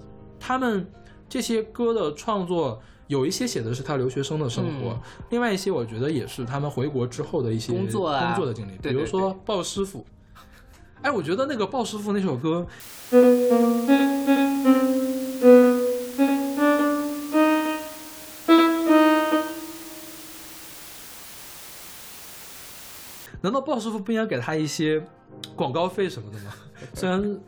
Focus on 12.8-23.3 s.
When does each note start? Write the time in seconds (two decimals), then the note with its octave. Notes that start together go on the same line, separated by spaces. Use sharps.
13.12 B3
13.50 A#3
13.88 C#4
14.27 C#4
14.65 C4
15.42 B3
16.18 C#4
16.57 D4
17.33 D#4
18.49 E4
18.87 D#4